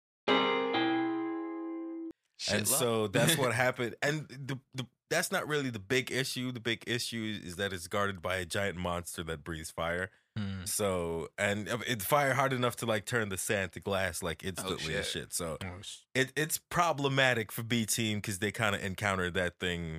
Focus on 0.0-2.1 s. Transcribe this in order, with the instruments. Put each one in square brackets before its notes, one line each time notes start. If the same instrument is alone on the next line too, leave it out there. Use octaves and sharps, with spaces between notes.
[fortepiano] C4 G#4 [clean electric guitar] G4 A#4 D5
[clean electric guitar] E4 G5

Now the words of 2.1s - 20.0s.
Shit and luck. so that's what happened. And the, the that's not really the big issue. The big issue is that it's guarded by a giant monster that breathes fire. Hmm. So and it fire hard enough to like turn the sand to glass like instantly and shit. shit. So Oh, it it's problematic for B team because they kind of encountered that thing.